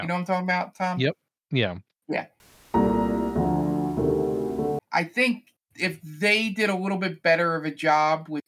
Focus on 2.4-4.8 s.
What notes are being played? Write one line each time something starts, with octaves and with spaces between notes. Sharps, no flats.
C2 A#2 A3 A#5
D2 D3 F3
D2 C3 D#3 A3
D3 A3 D4